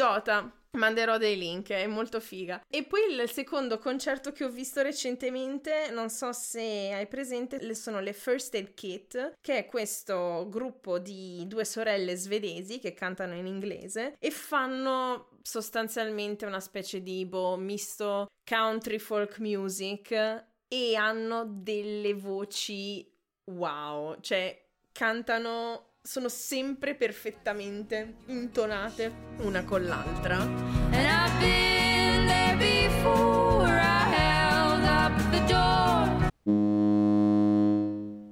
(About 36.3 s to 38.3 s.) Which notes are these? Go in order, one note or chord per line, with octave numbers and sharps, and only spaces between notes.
G#2